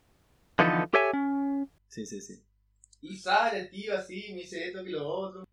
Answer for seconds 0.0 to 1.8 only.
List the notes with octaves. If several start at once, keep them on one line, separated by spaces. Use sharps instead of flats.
D3 E3 F3 B3 D#4 A4
G4 A4 C#5 E5 G#5
C#4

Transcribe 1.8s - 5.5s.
sí, sí, sí. Y sale el tío así, me dice esto que lo otro.